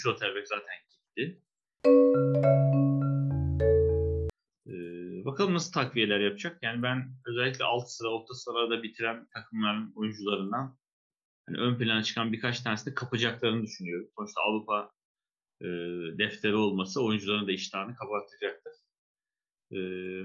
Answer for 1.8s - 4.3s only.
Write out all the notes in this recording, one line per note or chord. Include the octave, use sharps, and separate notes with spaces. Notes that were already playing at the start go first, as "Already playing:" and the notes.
C#4 B4 D5
C#3
D5
C#3 C#5 E5
C#4
C#3
E2
E2 A4 C#5
E2